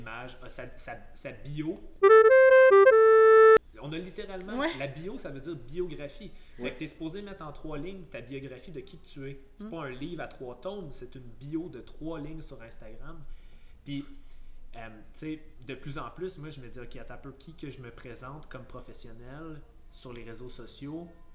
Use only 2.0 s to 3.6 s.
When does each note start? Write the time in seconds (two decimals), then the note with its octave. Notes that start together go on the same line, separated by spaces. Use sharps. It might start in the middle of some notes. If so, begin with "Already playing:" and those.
2.03 G4
2.09 A4
2.24 A4
2.30 C5
2.50 C5
2.71 G4
2.86 C5
2.91 A4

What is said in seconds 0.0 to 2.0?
image, a sa, sa- sa bio.